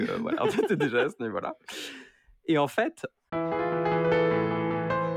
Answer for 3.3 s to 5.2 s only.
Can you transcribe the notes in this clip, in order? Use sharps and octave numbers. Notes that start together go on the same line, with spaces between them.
E3 E4
E3 G#4
F4
E3
G#4
E3
B4
E3 A4
A2
E3
E3
E3 C5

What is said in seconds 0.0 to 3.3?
euh, voilà, en fait, c'est déjà à ce niveau-là. Et en fait,